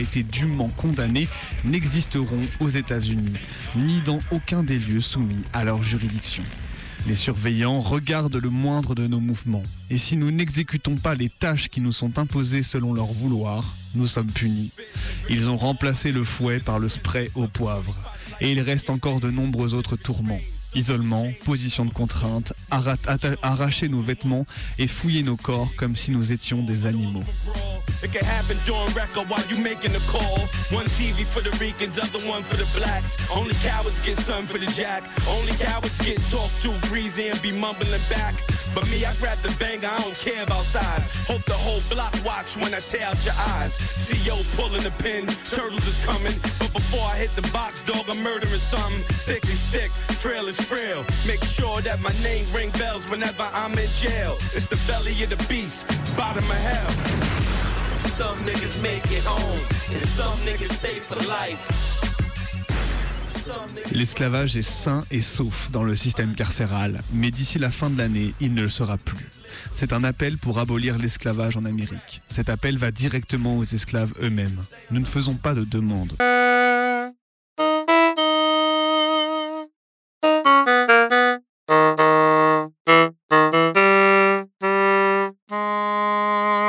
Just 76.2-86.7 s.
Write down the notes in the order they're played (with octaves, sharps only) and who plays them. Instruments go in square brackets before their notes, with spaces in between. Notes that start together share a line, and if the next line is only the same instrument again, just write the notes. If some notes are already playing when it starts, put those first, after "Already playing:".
Already playing: [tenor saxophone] B3
D#4
E4
D#4
D#4
C#4
B3
A#3
B3
D#3
D#3
E3
D#3
E3
G3
G3
G#3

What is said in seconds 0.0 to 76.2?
été dûment condamné, n'existeront aux États-Unis, ni dans aucun des lieux soumis à leur juridiction. Les surveillants regardent le moindre de nos mouvements. Et si nous n'exécutons pas les tâches qui nous sont imposées selon leur vouloir, nous sommes punis. Ils ont remplacé le fouet par le spray au poivre. Et il reste encore de nombreux autres tourments. Isolement, position de contrainte, arracher nos vêtements et fouiller nos corps comme si nous étions des animaux. It can happen during record while you making the call. One TV for the Ricans, other one for the blacks. Only cowards get sun for the jack. Only cowards get talked to breezy and be mumbling back. But me, I grab the banger, I don't care about size. Hope the whole block watch when I tear out your eyes. CO pulling the pin, turtles is coming. But before I hit the box, dog, I'm murdering something. Thick is thick, frail is frail. Make sure that my name ring bells whenever I'm in jail. It's the belly of the beast, bottom of hell. Some niggas make it home, and some niggas stay for life. L'esclavage est sain et sauf dans le système carcéral, mais d'ici la fin de l'année, il ne le sera plus. C'est un appel pour abolir l'esclavage en Amérique. Cet appel va directement aux esclaves eux-mêmes. Nous ne faisons pas de demande